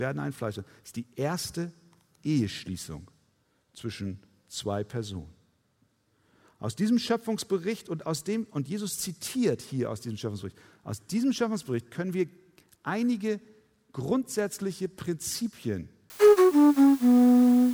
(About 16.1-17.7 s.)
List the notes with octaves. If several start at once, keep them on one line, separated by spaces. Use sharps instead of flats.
G#4
F#4
D4
C#4
B3